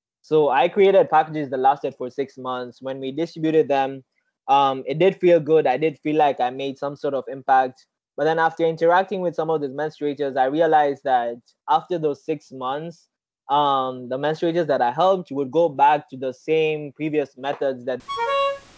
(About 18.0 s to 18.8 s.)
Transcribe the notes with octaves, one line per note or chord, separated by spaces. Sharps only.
C#6
A#4
C#5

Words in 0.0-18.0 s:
So I created packages that lasted for six months. When we distributed them, um, it did feel good. I did feel like I made some sort of impact. But then after interacting with some of these menstruators, I realized that after those six months, um, the menstruators that I helped would go back to the same previous methods that